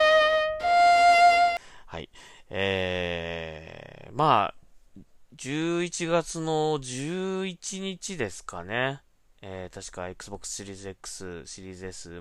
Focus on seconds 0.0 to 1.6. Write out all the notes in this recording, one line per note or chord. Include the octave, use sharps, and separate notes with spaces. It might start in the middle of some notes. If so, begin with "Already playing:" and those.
Already playing: D#5
F5